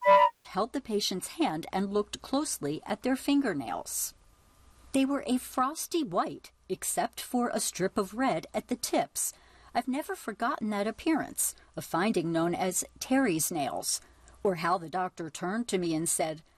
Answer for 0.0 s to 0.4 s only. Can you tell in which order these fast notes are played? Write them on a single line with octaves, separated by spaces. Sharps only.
B5 D5 A#5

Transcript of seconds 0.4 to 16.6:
held the patient's hand and looked closely at their fingernails. They were a frosty white, except for a strip of red at the tips. I've never forgotten that appearance, a finding known as Terry's nails, or how the doctor turned to me and said,